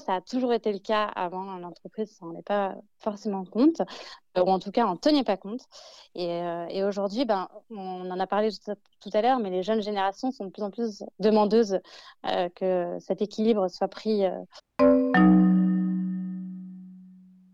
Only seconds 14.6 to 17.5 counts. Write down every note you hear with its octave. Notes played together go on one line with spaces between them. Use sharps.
C4 B4 D5
F#3 D#4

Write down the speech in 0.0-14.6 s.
Ça a toujours été le cas avant l'entreprise, n'en est pas forcément compte, euh, ou en tout cas ne tenait pas compte. Et, euh, et aujourd'hui, ben, on en a parlé tout à l'heure, mais les jeunes générations sont de plus en plus demandeuses que cet équilibre soit pris